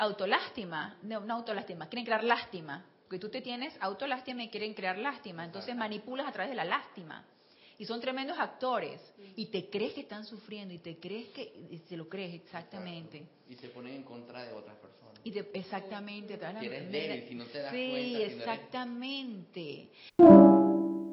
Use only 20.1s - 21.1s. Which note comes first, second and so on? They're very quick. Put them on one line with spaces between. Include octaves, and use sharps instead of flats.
F4 E4 D4 G3 C#4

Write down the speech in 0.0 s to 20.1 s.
autolástima. No, no autolástima, quieren crear lástima. Porque tú te tienes autolástima y quieren crear lástima. Entonces manipulas a través de la lástima. Y son tremendos actores. Y te crees que están sufriendo y te crees que... Y se lo crees exactamente. Y se ponen en contra de otras personas. Y exactamente. Si eres débil, si no te das sí, cuenta. Sí, exactamente.